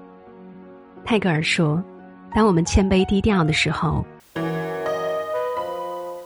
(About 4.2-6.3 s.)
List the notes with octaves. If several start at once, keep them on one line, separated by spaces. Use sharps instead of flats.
F#2 E3
D#5
B4
F3 B5